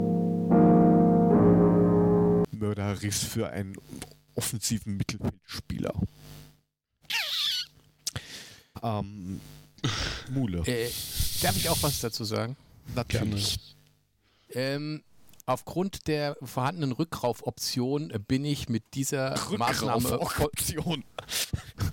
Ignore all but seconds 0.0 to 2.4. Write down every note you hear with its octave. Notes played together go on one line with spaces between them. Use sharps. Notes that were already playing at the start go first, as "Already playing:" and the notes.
Already playing: G#2 F3 A#3
G#1 G#2 F3 A#3 D#4
A#1 G#2 G#3 D#4 G#4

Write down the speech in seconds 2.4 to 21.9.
Mörderriss für einen offensiven Mittelfeldspieler. Ähm, Mule. Äh, darf ich auch was dazu sagen? Natürlich. Ähm, aufgrund der vorhandenen Rückkaufoption bin ich mit dieser Maßnahme. Rückkaufoption.